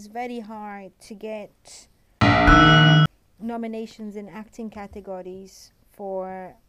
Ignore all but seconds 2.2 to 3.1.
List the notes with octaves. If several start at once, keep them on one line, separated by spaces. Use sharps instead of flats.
A#1
D#3 E6 F#6